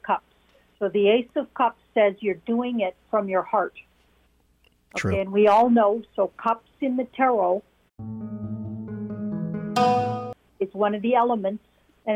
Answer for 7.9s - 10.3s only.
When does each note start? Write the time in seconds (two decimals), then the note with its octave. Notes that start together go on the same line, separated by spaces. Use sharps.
7.99 A2
8.21 G#3
8.43 A2
8.65 A2
8.88 G#3
9.10 G#3
9.32 E3
9.54 G#3
9.76 A2 B3
9.98 A2